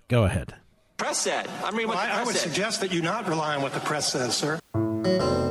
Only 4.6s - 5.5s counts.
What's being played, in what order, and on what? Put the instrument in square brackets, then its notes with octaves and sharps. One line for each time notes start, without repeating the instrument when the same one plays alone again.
[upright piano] A2
[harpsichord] F#3
[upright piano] F1 [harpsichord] B2 C4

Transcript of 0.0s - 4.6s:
Go ahead. Press said. I'm reading Well, what the I, I would said. suggest that you not rely on what the press says, sir.